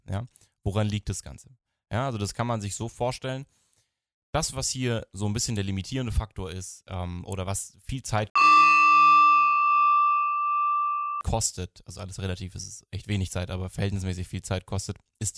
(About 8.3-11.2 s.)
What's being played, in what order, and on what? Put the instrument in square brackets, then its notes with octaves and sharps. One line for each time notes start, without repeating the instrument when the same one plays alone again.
[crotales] C#6 D6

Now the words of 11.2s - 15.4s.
kostet, also alles relativ, es ist echt wenig Zeit, aber verhältnismäßig viel Zeit kostet, ist